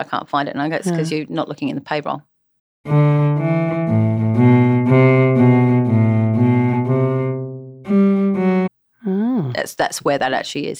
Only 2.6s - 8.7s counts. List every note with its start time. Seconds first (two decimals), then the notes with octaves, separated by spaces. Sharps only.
2.88 D3
3.38 E3
3.88 A2
4.37 B2
4.87 C3
5.37 B2
5.86 A2
6.36 B2
6.87 C3
7.86 G3
8.35 F#3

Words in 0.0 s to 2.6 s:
I can't find it. And I go, it's because you're not looking in the payroll.